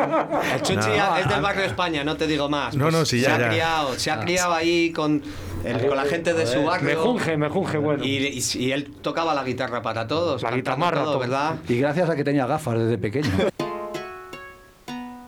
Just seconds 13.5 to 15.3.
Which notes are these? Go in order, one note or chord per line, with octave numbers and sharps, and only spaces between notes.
G#3 A3 F4 D#5
F#4 E5 G#5 C#6
C#5
B3 A#5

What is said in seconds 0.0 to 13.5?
el Chuchi No. es del barrio de España, no te digo más. No, no, sí, se ha criado, se ha criado ahí con, el- con la gente de su barrio. Me junge, me junge, bueno. Y, y- y él tocaba la guitarra para todos. La guitarra, todo. ¿verdad? Y gracias a que tenía gafas desde pequeño.